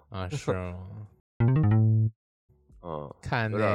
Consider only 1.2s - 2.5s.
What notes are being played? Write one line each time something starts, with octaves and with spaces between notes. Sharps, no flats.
A#2
C3
D#3
G#2
A2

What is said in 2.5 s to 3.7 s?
嗯，看那